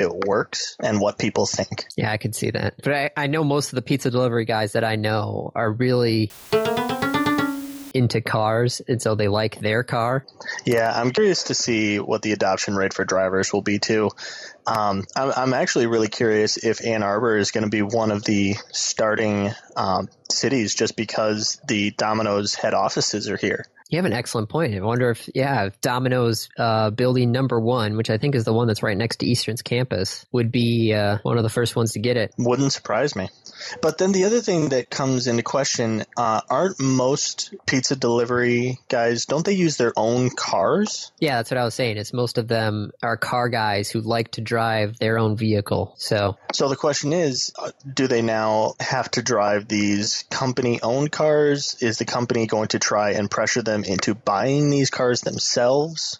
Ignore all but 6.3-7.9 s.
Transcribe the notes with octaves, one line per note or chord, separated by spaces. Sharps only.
A3
A#3
B3
C4
C#4
D4
D4
C#4